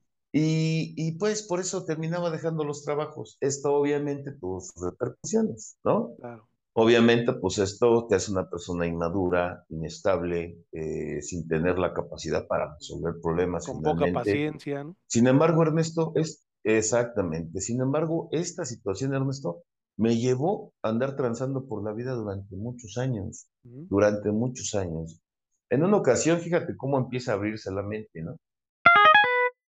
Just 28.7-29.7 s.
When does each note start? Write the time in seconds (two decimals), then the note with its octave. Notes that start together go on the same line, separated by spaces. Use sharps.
28.86 F5
28.96 G#4
29.05 D#5
29.15 G#5
29.24 B4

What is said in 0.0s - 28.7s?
y, y pues por eso terminaba dejando los trabajos. Esto obviamente tuvo sus repercusiones, ¿no? claro. Obviamente, pues esto te hace una persona inmadura, inestable, eh, sin tener la capacidad para resolver problemas Con poca finalmente. paciencia, ¿no? Sin embargo, Ernesto, es exactamente. Sin embargo, esta situación, Ernesto, me llevó a andar transando por la vida durante muchos años, durante muchos años. En una ocasión, fíjate cómo empieza a abrirse la mente, ¿no?